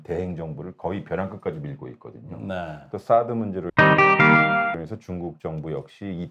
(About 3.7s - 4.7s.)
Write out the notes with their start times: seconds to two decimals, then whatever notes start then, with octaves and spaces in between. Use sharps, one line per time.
3.78 D#3 G3 C4 D#4
3.98 G4
4.19 D#3 G3 A#3 F5